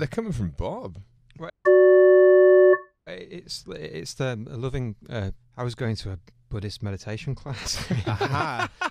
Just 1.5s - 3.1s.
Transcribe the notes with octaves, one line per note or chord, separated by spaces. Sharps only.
F#4 D5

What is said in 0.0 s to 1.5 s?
they're coming from Bob. Well,